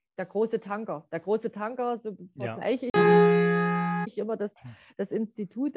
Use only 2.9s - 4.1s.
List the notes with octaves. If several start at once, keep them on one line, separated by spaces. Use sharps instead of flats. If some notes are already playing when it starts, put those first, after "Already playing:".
F3 G#4